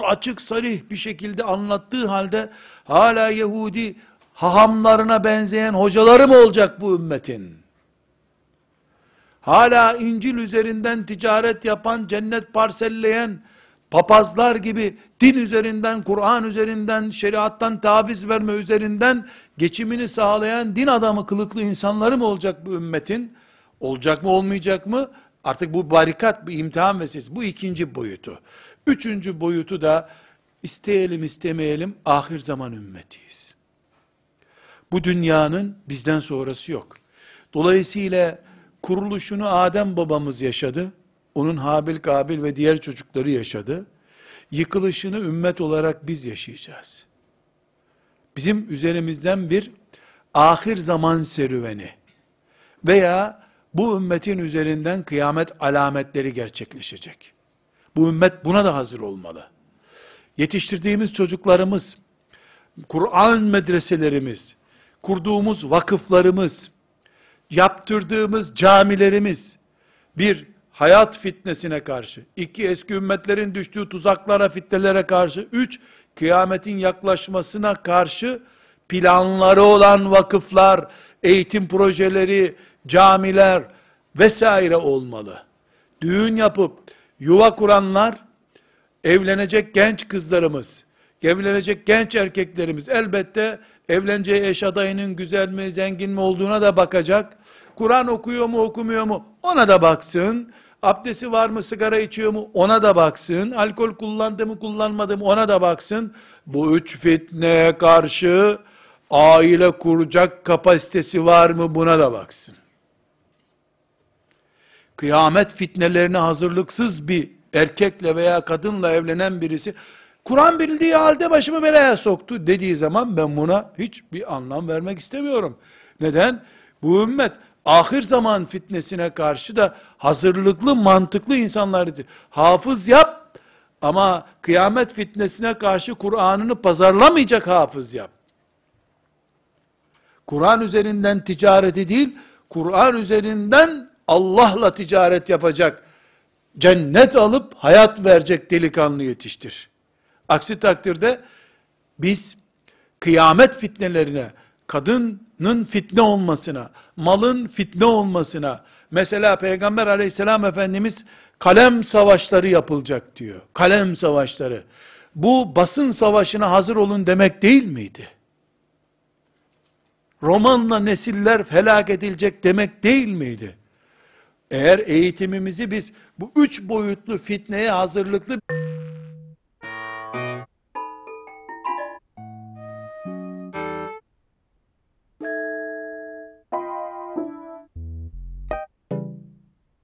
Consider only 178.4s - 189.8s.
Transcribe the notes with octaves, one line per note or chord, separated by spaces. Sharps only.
D#3
A2 A#4
B2 D#5 D6
D#4 A4 C5 B5
A4
G5
E4
D4 F4 F5 G#5 B5 C6
D5 D#5
A2 F#5
D#5
F#3 C#4 F#4
E2 G3 D#4 A4
D#4 A4 E5 G#6
F4 D#5 G5 B5 C6
D4 E4
E2
F1
F#1
D#5 G5
C#3 E3 G3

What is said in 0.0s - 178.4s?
açık sarih bir şekilde anlattığı halde hala Yahudi hahamlarına benzeyen hocaları mı olacak bu ümmetin? Hala İncil üzerinden ticaret yapan, cennet parselleyen papazlar gibi din üzerinden, Kur'an üzerinden, şeriattan taviz verme üzerinden geçimini sağlayan din adamı kılıklı insanları mı olacak bu ümmetin? Olacak mı olmayacak mı? Artık bu barikat bir imtihan vesilesi. Bu ikinci boyutu. Üçüncü boyutu da isteyelim istemeyelim ahir zaman ümmetiyiz. Bu dünyanın bizden sonrası yok. Dolayısıyla kuruluşunu Adem babamız yaşadı. Onun Habil, Kabil ve diğer çocukları yaşadı. Yıkılışını ümmet olarak biz yaşayacağız. Bizim üzerimizden bir ahir zaman serüveni veya bu ümmetin üzerinden kıyamet alametleri gerçekleşecek. Bu ümmet buna da hazır olmalı. Yetiştirdiğimiz çocuklarımız, Kur'an medreselerimiz, kurduğumuz vakıflarımız, yaptırdığımız camilerimiz, bir, hayat fitnesine karşı, iki, eski ümmetlerin düştüğü tuzaklara, fitnelere karşı, üç, kıyametin yaklaşmasına karşı planları olan vakıflar, eğitim projeleri, camiler vesaire olmalı. Düğün yapıp yuva kuranlar, evlenecek genç kızlarımız, evlenecek genç erkeklerimiz elbette evleneceği eş adayının güzel mi, zengin mi olduğuna da bakacak. Kur'an okuyor mu, okumuyor mu? Ona da baksın. Abdesti var mı, sigara içiyor mu? Ona da baksın. Alkol kullandı mı, kullanmadı mı? Ona da baksın. Bu üç fitneye karşı aile kuracak kapasitesi var mı? Buna da baksın kıyamet fitnelerine hazırlıksız bir erkekle veya kadınla evlenen birisi, Kur'an bildiği halde başımı belaya soktu dediği zaman ben buna hiç bir anlam vermek istemiyorum. Neden? Bu ümmet ahir zaman fitnesine karşı da hazırlıklı, mantıklı insanlardır. Hafız yap ama kıyamet fitnesine karşı Kur'an'ını pazarlamayacak hafız yap. Kur'an üzerinden ticareti değil, Kur'an üzerinden Allah'la ticaret yapacak, cennet alıp hayat verecek delikanlı yetiştir. Aksi takdirde biz kıyamet fitnelerine, kadının fitne olmasına, malın fitne olmasına, mesela Peygamber aleyhisselam Efendimiz kalem savaşları yapılacak diyor. Kalem savaşları. Bu basın savaşına hazır olun demek değil miydi? Romanla nesiller helak edilecek demek değil miydi? Eğer eğitimimizi biz bu üç boyutlu fitneye hazırlıklı